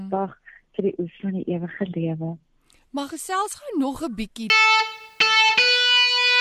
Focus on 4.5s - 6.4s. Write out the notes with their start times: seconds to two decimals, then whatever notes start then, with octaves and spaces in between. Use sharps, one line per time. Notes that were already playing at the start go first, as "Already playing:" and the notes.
Already playing: A4
5.21 A4
5.59 B4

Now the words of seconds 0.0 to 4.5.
mm. wag vir die oes van die ewige lewe. Maar gesels gou nog 'n bietjie.